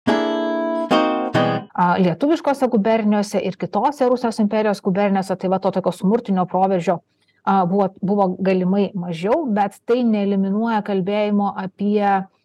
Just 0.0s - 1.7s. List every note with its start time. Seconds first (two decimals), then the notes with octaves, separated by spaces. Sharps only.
0.08 A#3 D4 E4 G#4 A4
0.91 A#3 C4 D#4 F#4 C5
1.34 B2 E3 G3 G#3 B3 C4